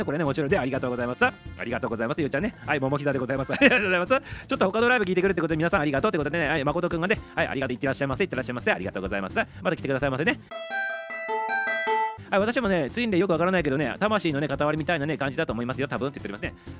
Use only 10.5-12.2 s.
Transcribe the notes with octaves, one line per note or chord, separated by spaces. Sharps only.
E5
G5
E5
E5
A4
G5
E5
A4